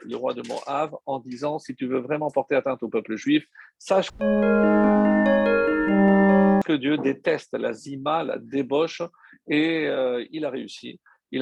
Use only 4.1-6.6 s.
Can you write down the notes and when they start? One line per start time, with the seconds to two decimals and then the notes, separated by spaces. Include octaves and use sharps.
4.21 G#3 C#5
4.43 A#4
4.63 D#4
4.84 C4
5.05 D#4
5.26 C#5
5.46 A#4
5.68 D#4
5.88 G3 D#4
6.08 D#4
6.29 C#5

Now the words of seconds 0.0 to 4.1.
le roi de Moab, en disant si tu veux vraiment porter atteinte au peuple juif, sache